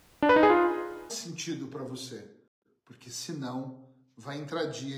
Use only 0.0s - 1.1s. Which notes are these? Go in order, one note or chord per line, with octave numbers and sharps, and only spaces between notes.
D4
B4
D#4
G#4
F4